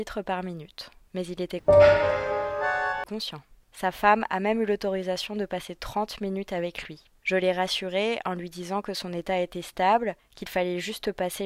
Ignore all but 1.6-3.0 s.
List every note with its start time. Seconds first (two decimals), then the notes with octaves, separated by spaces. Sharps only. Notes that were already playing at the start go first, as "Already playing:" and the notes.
1.68 D#4 D5
1.99 G#4 C5
2.30 G#4
2.61 C#5 F#5 A5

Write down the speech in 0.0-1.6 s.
litres par minute. Mais il était